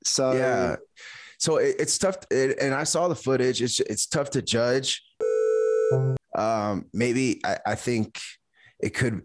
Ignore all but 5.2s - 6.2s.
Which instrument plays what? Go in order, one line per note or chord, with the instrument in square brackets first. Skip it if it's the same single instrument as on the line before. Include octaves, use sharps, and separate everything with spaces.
[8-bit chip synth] A4 B4
[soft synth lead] C3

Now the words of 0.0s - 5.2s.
So yeah. So it, it's tough, it, and I saw the footage. It's it's tough to judge.